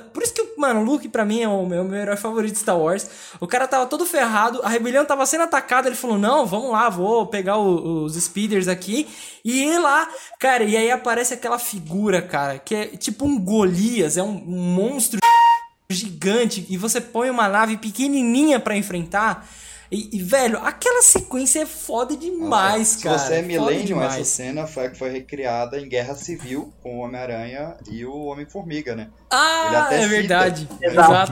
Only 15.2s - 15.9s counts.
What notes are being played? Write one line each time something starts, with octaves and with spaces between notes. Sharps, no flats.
A#5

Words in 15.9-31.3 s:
gigante. E você põe uma nave pequenininha pra enfrentar. E, e, velho, aquela sequência é foda demais, Se cara. você é millennium, essa cena foi a que foi recriada em Guerra Civil com o Homem-Aranha e o Homem-Formiga, né? Ah, até é cita. verdade. Exato.